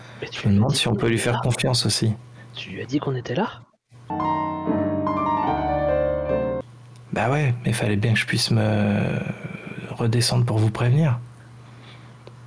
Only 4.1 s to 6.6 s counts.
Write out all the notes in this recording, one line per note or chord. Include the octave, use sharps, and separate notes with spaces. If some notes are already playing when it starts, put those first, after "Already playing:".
Already playing: F#2 D#3 A3 D#4 F#5 A5
C6
A#5
G2 D3 F#3 A3 D#4
C6
D6
A#5
A5
F#5
D2 D3 A3 D#4 G5
F#5
D5
D5
C5
D5
C3 F#3 A3 D4 C5